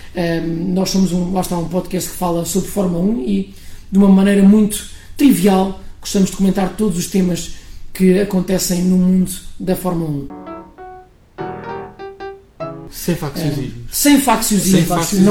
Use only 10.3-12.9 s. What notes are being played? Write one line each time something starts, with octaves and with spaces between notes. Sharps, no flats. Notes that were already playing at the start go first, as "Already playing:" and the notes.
Already playing: G1 G2 D3 F#3
E4
F#4
E1 E2 B2 G3 F#4
A#4
G4
G4
G4
C#3 E3 E5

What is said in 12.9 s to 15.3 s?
Sem facciosismo. sem facciosinho, Sem facciosinho.